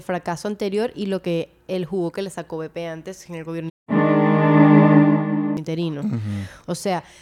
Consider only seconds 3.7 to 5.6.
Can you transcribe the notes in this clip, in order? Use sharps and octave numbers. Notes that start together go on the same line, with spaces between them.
D#3 G#3 D4